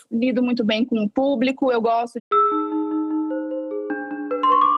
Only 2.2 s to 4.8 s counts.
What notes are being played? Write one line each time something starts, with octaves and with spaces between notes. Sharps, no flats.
G#4 E6
D#4
D#4
D#4
D#4
C5
C5
G#4
D4
D4
B4
C6
B4 C#6
D6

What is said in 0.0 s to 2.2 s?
lido muito bem com o público, eu gosto